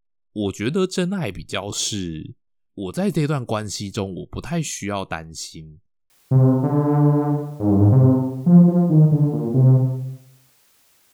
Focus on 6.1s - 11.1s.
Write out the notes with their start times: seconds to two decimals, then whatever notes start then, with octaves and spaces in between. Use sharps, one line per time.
6.31 C3
6.63 D3
7.60 G#2
7.70 G2
7.80 G#2
7.92 C3
8.46 F3
8.68 F3
8.90 D#3
9.12 D3
9.33 A#2
9.54 C3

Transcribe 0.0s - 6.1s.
我觉得真爱比较是我在这段关系中，我不太需要担心